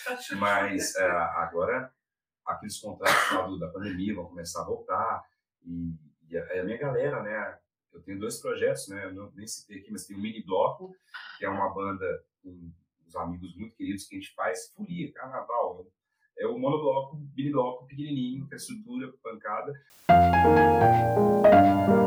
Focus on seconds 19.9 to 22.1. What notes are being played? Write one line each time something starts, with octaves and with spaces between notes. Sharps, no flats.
F2 F5
G#5
D#3 A#3
G#5
A#2 G5
G#3
D#5
G2 F5
G3 A#3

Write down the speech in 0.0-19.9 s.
Mas é, agora aqueles contratos da pandemia vão começar a voltar e, e a, a, minha galera, né? Eu tenho dois projetos, né? Eu não, nem citei aqui, mas tem o Mini Bloco, que é uma banda com os amigos muito queridos que a gente faz folia, carnaval. É o monobloco, mini bloco pequenininho, com estrutura, pancada.